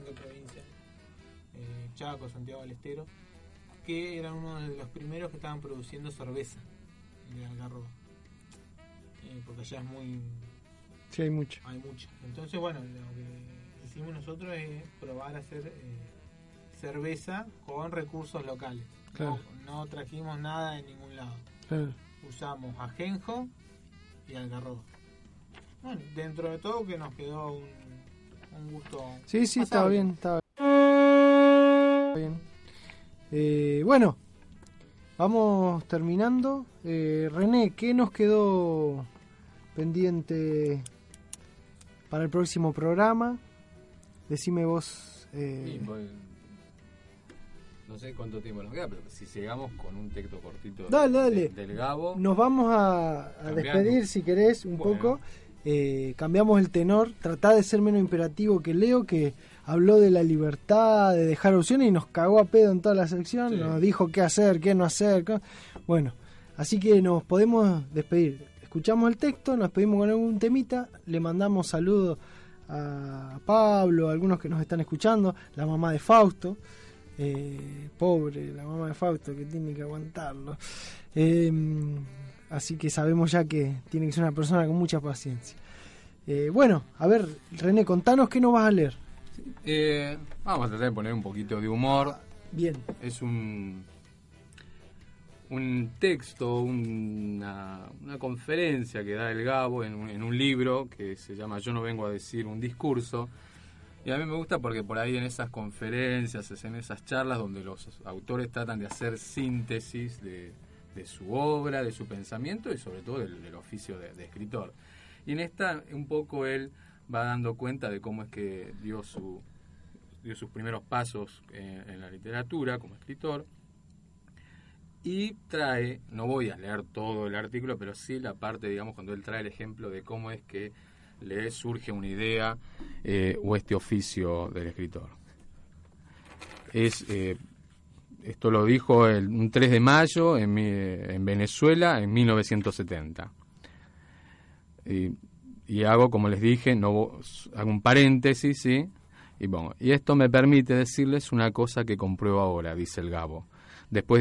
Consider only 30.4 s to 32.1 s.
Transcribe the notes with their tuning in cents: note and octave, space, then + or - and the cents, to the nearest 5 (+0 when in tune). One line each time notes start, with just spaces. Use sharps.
C#4 +20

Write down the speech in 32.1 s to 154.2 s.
bien. Eh, bueno, vamos terminando. Eh, René, ¿qué nos quedó pendiente para el próximo programa? Decime vos. eh, pues, no sé cuánto tiempo nos queda, pero si llegamos con un texto cortito Dale, de- dale. del Gabo. Nos vamos a, a despedir, si querés, un Bueno. poco. eh, cambiamos el tenor, tratá de ser menos imperativo que Leo, que habló de la libertad, de dejar opciones y nos cagó a pedo en toda la sección, nos dijo qué hacer, qué no hacer. qué- Bueno, así que nos podemos despedir. Escuchamos el texto, nos despedimos con algún temita, le mandamos saludos a Pablo, a algunos que nos están escuchando, la mamá de Fausto. Eh, pobre, la mamá de Fausto que tiene que aguantarlo. Eh, así que sabemos ya que tiene que ser una persona con mucha paciencia. Eh, bueno, a ver, René, contanos qué nos vas a leer. Eh, vamos a tratar de poner un poquito de humor. Bien. Es un un texto, una, conferencia que da el Gabo en un, un libro que se llama Yo no vengo a decir un discurso. Y a mí me gusta porque por ahí en esas conferencias, en esas charlas donde los autores tratan de hacer síntesis de, su obra, de su pensamiento y sobre todo del, oficio de, escritor. Y en esta un poco él va dando cuenta de cómo es que dio, su, dio sus primeros pasos en, en la literatura como escritor y trae, no voy a leer todo el artículo, pero sí la parte, digamos, cuando él trae el ejemplo de cómo es que le surge una idea eh, o este oficio del escritor. Es, eh, esto lo dijo el, un 3 de mayo en, mi- en Venezuela en 1970. Y, hago, como les dije, no hago un paréntesis, ¿sí? Y, bueno, y esto me permite decirles una cosa que compruebo ahora, dice el Gabo. Después